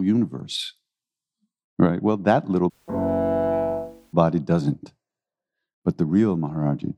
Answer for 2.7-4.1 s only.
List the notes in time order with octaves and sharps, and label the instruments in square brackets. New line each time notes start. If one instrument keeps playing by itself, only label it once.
[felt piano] F#1 [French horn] E3